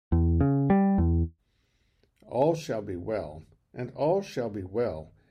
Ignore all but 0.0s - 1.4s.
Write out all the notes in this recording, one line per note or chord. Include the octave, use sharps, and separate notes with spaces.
E2
C#3
G3
E2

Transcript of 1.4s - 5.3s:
All shall be well, and all shall be well,